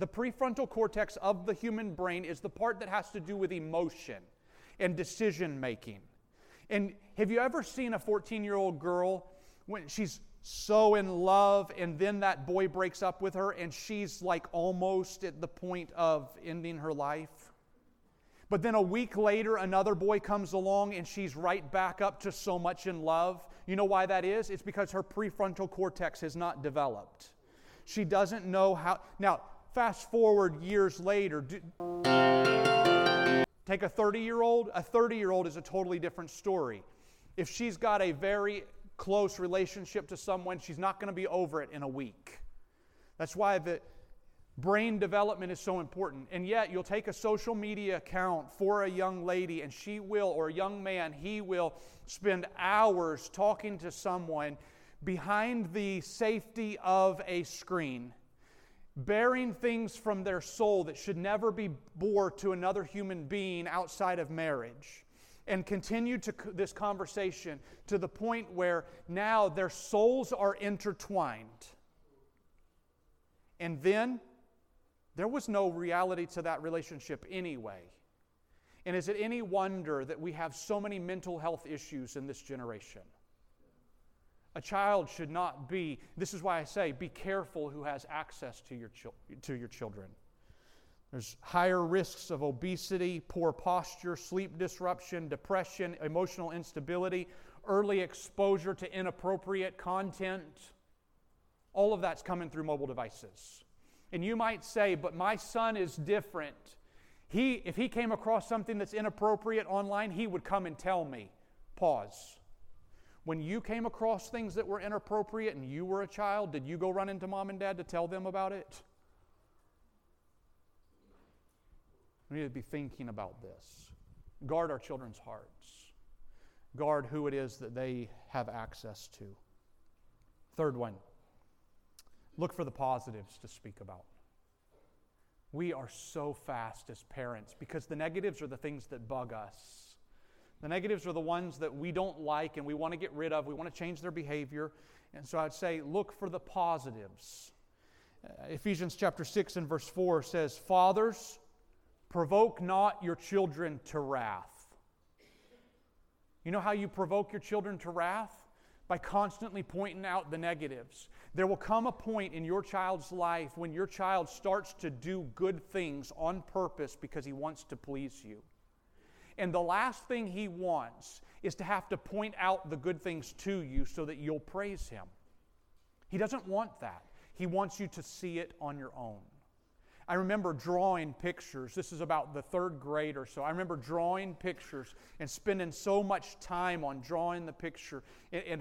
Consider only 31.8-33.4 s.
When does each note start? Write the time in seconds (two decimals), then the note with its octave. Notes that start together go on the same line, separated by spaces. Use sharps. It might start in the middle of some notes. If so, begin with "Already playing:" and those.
Already playing: F3
32.05 C3 F5
32.45 A3 F5
32.65 F5
32.85 F3 D5
33.06 G5
33.26 C3